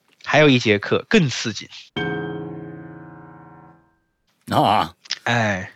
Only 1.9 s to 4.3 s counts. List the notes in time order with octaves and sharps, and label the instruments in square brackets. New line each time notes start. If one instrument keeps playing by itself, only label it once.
[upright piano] E2 G#2 C#3 G6 C#7 G7